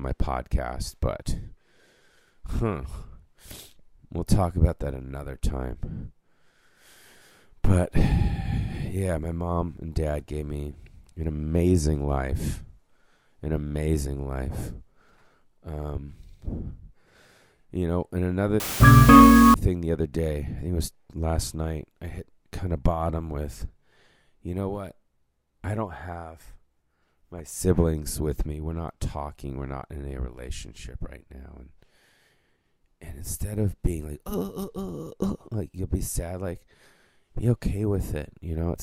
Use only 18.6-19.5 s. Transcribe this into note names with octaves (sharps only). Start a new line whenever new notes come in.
A#1 A#2 C#3 D6 G#6
A1 A#3 C#4 C#6 D#6 G#6